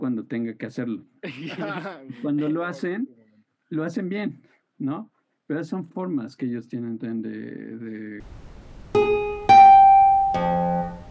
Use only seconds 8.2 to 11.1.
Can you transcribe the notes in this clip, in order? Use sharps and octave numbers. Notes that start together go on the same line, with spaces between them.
G#4
G5
F2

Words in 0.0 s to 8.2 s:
cuando tenga que hacerlo. Cuando lo hacen, lo hacen bien, ¿no? Pero son formas que ellos tienen de, de